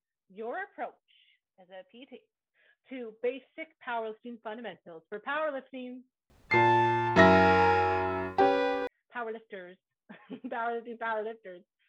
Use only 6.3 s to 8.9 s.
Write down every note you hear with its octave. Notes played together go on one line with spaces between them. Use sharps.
A#2 A5 C7
F#2 E4 A#4 G#5 A#6
C#4 G4 B4